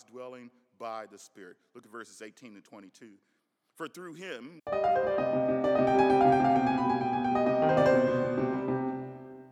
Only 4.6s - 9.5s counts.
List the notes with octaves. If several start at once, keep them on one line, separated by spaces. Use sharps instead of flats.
D5
G3 D#5
F5
G3
C5
G3 D5
C3 D#5
C3
C3
C3 D5
D#5
C3
G5
G3 G#5
C3 G5
F5
C3
G5
C3 F5
B2 G5
G#5
B2
B5
G3 G#5
B2 G5
G#5
B2
G5
G3 D#5
C3 D#5
D#3
C5
C3 D5
C5
B2
B2
B2
C3
G3
C3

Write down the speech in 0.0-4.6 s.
dwelling by the Spirit. Look at verses 18 to 22. For through him